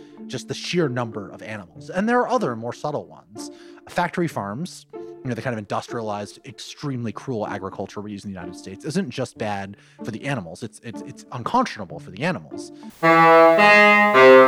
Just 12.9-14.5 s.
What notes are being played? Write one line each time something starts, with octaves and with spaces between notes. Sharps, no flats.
E3
G#3
C3